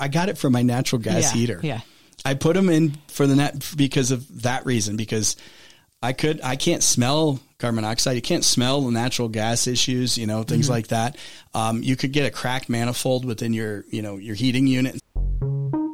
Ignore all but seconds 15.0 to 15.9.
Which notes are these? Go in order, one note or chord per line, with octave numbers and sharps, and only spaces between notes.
F#1
C#3
D#4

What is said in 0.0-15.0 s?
I got it from my natural gas Yeah, heater. yeah. I put them in for the net because of that reason because I could I can't smell carbon monoxide. You can't smell the natural gas issues, you know, things Mm-hmm. like that. Um, you could get a cracked manifold within your, you know, your heating unit and